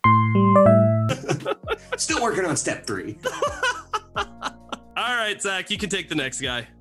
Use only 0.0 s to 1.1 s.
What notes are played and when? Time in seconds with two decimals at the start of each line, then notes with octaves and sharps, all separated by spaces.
0.04 A2 C6
0.35 G3
0.56 D5
0.66 A2 E5